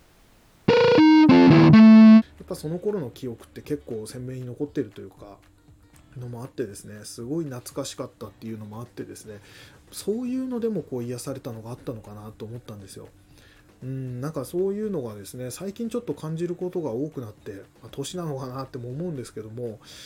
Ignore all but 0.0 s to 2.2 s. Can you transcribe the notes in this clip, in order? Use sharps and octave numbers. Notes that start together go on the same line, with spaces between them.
A#4 B4
D#4
C4 F4
D#2 E4
A3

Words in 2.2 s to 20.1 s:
ぱその頃の記憶って結構鮮明に残ってるというかのもあってですねすごい懐かしかったっていうのもあってですねそういうのでもこう癒されたのがあったのかなと思ったんですよ。うん、なんかそういうのがですね、最近ちょっと感じることが多くなって、まあ、年なのかなっても思うんですけども、